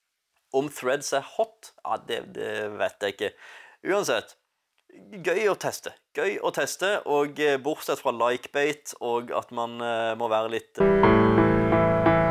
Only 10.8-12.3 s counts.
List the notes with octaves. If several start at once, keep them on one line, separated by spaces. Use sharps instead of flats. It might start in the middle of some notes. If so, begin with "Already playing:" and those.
Already playing: E3 G3
A2
E3
E3
E3